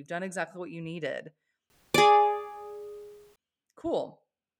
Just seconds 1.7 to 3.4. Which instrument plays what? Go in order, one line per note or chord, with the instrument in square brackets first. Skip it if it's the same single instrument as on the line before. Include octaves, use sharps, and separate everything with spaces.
[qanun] G#4 D5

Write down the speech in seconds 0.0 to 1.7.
you've done exactly what you needed.